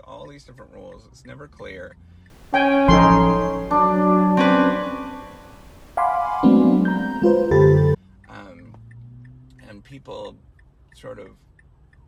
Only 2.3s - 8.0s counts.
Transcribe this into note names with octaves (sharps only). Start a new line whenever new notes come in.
C#4 G5 G#5
A1 F3 F#3 D#4 A4 C6
F#3 D4
C4 C#4 B4
F5 F#5 G#5 B5 C6 D6
F#3 G#3 A3 B3 C4 D4
A#5 G6
G#3 F4 B4 C5
F#2 D3 G4 A4 B5 A6